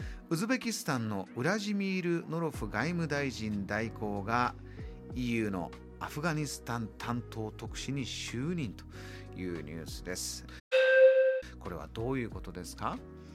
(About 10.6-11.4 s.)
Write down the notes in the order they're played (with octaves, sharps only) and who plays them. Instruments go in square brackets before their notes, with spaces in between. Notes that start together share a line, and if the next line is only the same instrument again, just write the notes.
[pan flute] C5